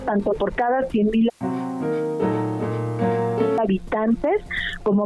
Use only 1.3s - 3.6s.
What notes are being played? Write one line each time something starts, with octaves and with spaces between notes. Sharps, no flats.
C3 F#3 C4 F#4
D#3 A#3 D#4 A#4
A#2 F#3 A3 D#4 A4
A#2 A3 D#4
A#2 F#3 A#3
A3 C#4 A4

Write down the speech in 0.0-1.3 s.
tanto por cada 100 mil